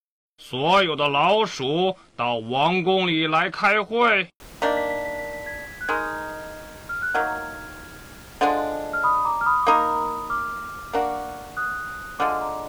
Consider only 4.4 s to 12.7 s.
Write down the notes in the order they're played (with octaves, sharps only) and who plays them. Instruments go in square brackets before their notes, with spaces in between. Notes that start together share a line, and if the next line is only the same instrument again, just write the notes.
[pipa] D#3 A#3 D4 [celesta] B6
[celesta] B6
B6
B6
B6
B6
G#6 B6
F#6
[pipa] D#3 G#3 D#4 [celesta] F6 G#6
[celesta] F6
F#6
[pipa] D#3 F#3 A#3 [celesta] F6 G#6
[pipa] D3 F3 G#3 D4
[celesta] F6
B5 D#6
A#5 D6
F6
B5 D#6
D6
[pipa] A#3 D#4 A#4 [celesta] B5 D#6
[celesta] D6 F6
[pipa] A#3 D4 F#4
[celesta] D#6 F#6
[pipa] D3 F3 G#3 [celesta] D6 F6
[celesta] A#5 D6